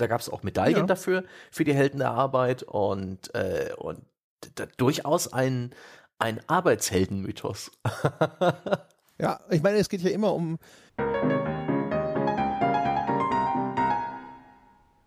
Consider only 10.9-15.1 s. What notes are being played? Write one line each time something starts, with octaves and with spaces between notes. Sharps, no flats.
C#2 A#4
C#5
C3 D#3 G#3
C#5
D#2
C#3 F3 G#3 C#4
D#2 D#5
C#3 F3 G#3 C#4
G#5
C#2 G5
C#3 G3 A#3 C#4 F5
G#5
C#2 G5
G#5
C#3 G3 A#3 C#4 A#5
C6
C2 A#5
G5
C3 G3
C2 A#5
G#5